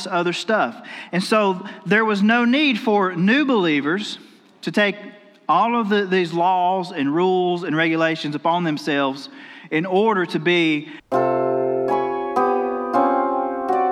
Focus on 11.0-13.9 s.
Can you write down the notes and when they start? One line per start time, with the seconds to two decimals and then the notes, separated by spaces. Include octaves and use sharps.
11.12 C3 F4 A4
11.88 C#5 G#5 B5 C#6
12.36 B3 G4
12.93 C4 C#4 F4
13.68 F#4 D5